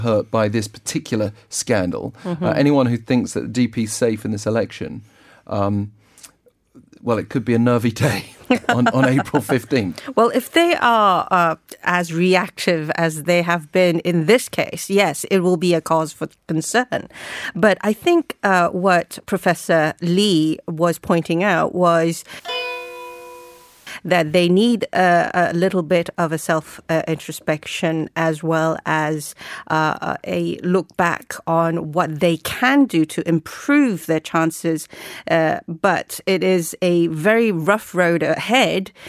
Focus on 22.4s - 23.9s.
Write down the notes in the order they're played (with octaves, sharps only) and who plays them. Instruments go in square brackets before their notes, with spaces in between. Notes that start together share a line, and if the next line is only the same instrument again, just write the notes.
[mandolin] F4 B4